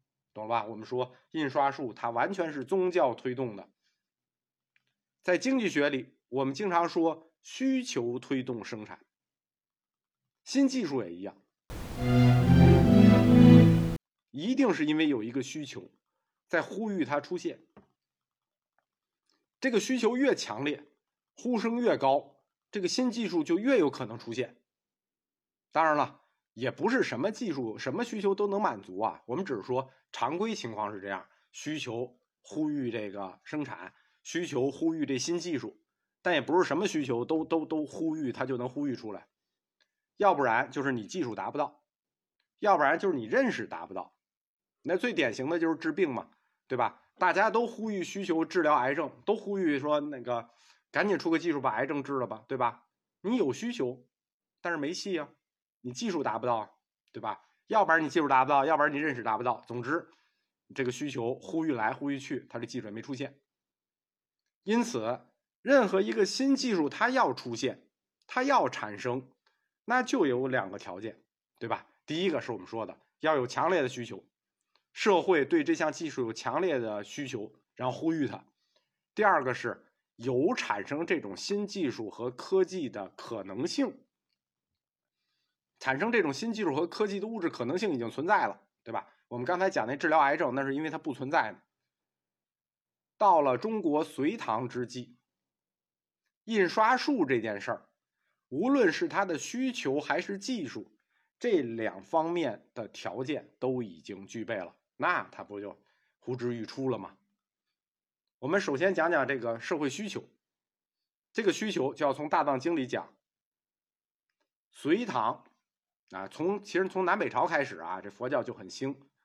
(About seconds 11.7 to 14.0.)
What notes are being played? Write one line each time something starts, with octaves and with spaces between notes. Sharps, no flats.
B2 B3 F5
E2 C3 F3 G5
A2 G3 B3 E5
A2 E3 B3 B4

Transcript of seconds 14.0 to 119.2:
一定是因为有一个需求在呼吁它出现。这个需求越强烈，呼声越高，这个新技术就越有可能出现。当然了，也不是什么技术、什么需求都能满足啊。我们只是说常规情况是这样：需求呼吁这个生产，需求呼吁这新技术。但也不是什么需求都都都呼吁它就能呼吁出来，要不然就是你技术达不到，要不然就是你认识达不到。那最典型的就是治病嘛，对吧？大家都呼吁需求治疗癌症，都呼吁说那个赶紧出个技术把癌症治了吧，对吧？你有需求，但是没戏啊，你技术达不到，对吧？要不然你技术达不到，要不然你认识达不到。总之，这个需求呼吁来呼吁去，它的技术也没出现，因此。任何一个新技术，它要出现，它要产生，那就有两个条件，对吧？第一个是我们说的要有强烈的需求，社会对这项技术有强烈的需求，然后呼吁它；第二个是有产生这种新技术和科技的可能性，产生这种新技术和科技的物质可能性已经存在了，对吧？我们刚才讲那治疗癌症，那是因为它不存在呢。到了中国隋唐之际。印刷术这件事儿，无论是它的需求还是技术，这两方面的条件都已经具备了，那它不就呼之欲出了吗？我们首先讲讲这个社会需求，这个需求就要从《大藏经》里讲。隋唐啊，从其实从南北朝开始啊，这佛教就很兴，